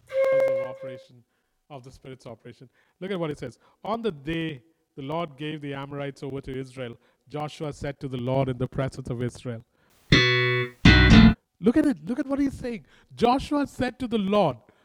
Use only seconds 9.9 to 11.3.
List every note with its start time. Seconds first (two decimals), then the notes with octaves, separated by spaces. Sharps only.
10.12 B2
10.85 B1 G2 B2
11.10 D#1 A#1 F2 A3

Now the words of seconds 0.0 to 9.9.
of operation of the Spirit's operation. Look at what it says. On the day the Lord gave the Amorites over to Israel, Joshua said to the Lord in the presence of Israel.